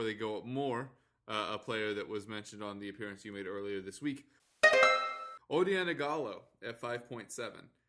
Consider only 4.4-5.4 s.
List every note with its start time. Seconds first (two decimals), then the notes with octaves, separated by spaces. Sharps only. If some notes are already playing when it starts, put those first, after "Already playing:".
4.63 D#5
4.73 C5
4.83 E6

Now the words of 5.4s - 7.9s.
Odion Ighalo at 5.7.